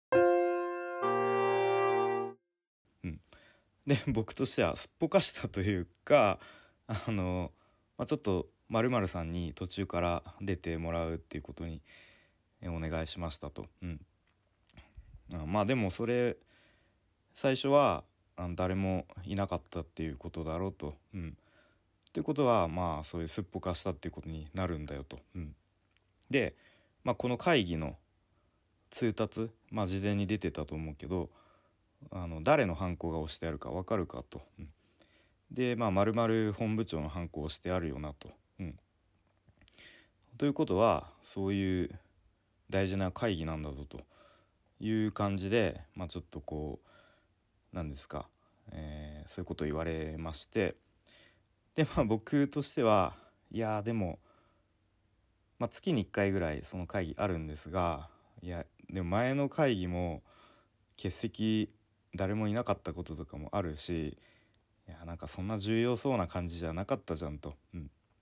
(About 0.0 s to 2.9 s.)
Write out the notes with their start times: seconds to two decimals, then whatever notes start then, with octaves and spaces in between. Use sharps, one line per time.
0.12 F4 C5
1.02 A#2 G4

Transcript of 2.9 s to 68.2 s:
うん、で 僕としてはすっぽかしたというかあの、まあ、ちょっとまるさんに途中から出てもらうっていうことにお願いしましたと。うん、まあでもそれ最初はあの誰もいなかったっていうことだろうと。うん、ってことはまあそういうすっぽかしたっていうことになるんだよと。うん、で、まあ、この会議の通達まあ事前に出てたと思うけどあの誰のハンコが押してあるか分かるかと。うん、でまあまる本部長のハンコを押してあるよなと。うん、ということはそういう大事な会議なんだぞという感じで、まあ、ちょっとこう何ですか、えー、そういうことを言われまして。でまあ僕としてはいやでも、まあ、月に1回ぐらいその会議あるんですが いやでも前の会議も欠席誰もいなかったこととかもあるしいやなんかそんな重要そうな感じじゃなかったじゃんと、うん、